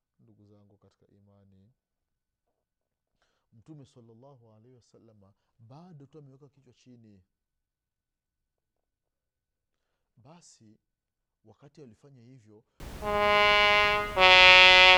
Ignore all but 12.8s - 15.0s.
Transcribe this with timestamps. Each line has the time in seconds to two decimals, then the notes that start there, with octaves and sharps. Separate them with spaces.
13.04 G#3
14.18 F#3